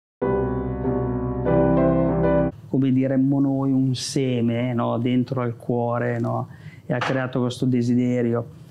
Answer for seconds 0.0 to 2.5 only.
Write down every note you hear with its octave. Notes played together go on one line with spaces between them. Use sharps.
C2 B2 G4 B4
C2 B2
C2 C3 E3 B4 D5
C5 E5
C2 C3 E3
B4 D5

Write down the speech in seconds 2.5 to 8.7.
come diremmo noi, un seme no, dentro al cuore no, e ha creato questo desiderio.